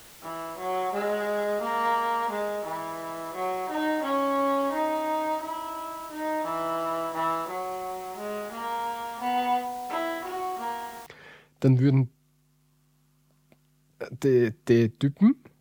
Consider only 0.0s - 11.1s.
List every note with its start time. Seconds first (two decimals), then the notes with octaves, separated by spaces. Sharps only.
0.23 E3
0.57 F#3
0.92 G#3
1.61 A#3
2.30 G#3
2.64 E3
3.34 F#3
3.69 D#4
4.02 C#4
4.72 D#4
5.41 E4
6.10 D#4
6.44 E3
7.14 E3
7.48 F#3
8.16 G#3
8.51 A#3
9.20 B3
9.90 E4
10.24 F#4
10.58 A#3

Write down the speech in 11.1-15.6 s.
dann würden die, die Typen